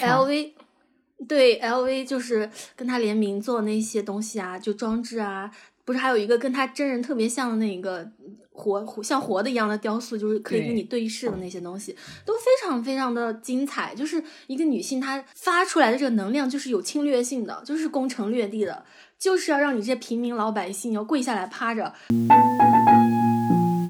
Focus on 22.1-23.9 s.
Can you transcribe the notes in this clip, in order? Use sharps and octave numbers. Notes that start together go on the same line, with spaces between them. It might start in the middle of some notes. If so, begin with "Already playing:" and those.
Already playing: A#2
B3 A5
A#2 G#5
A5
A#2 G#5
A#2
F3